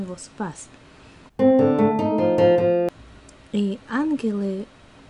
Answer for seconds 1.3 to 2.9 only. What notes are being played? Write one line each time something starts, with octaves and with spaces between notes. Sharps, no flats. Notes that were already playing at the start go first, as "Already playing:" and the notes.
C4
D3
A3
D#4
F3
F3
F3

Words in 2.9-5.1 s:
И ангелы